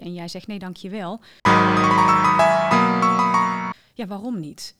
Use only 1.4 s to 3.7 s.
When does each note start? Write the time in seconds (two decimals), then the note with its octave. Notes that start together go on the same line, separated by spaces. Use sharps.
1.45 G#1 G#2 D#3 F#3 B5 D#6
1.77 D#6
1.84 C#6
1.91 B5
1.98 A#5 C#6
2.08 C#6 E6
2.24 B5 D#6
2.39 E5 G#5
2.71 B2 F#3 A#3 B5 D#6
3.02 C#6 E6
3.19 B5 D#6
3.34 A#5 C#6